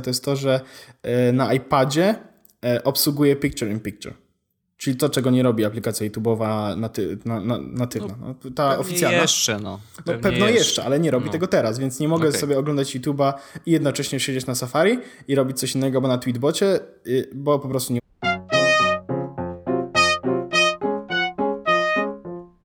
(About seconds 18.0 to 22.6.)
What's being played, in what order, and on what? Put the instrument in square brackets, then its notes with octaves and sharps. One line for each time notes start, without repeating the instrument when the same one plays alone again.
[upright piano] F#2 [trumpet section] F5
[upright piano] C#3 F3 C4 [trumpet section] D#5
[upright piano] F#2
C#3 F3 C4
F2
C3 F#3 C4 F4
[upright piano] F2 [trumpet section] D#5
[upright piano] C3 F#3 C4 F4
[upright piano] F3 [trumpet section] D#5
[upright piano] G#3 C#4 G#4
[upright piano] F3 [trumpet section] F#5
[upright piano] G#3 C#4 G#4
[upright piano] F3 [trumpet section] D#5
[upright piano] G#3 C#4
F3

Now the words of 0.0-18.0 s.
to jest to, że e, na iPadzie obsługuje Picture in Picture. Czyli to, czego nie robi aplikacja YouTube'owa naty, na, na, natywna. No, ta oficjalna. jeszcze, no. no pewno jeszcze. jeszcze. ale nie robi no. tego teraz, więc nie mogę okay. sobie oglądać YouTube'a i jednocześnie siedzieć na Safari i robić coś innego, bo na Tweetbocie, y, bo po prostu nie